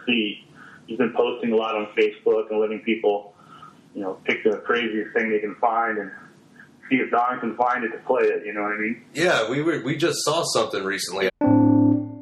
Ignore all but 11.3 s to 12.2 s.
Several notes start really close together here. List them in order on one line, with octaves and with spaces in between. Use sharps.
D4 C4 A2